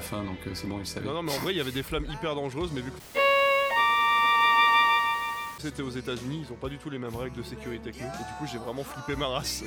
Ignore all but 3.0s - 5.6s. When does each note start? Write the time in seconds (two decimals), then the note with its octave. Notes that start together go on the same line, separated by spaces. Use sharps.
3.15 C#5
3.73 A#5 D6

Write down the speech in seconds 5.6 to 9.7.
c'était aux États-Unis, ils ont pas du tout les mêmes règles de sécurité que nous. Et du coup, j'ai vraiment flippé ma race.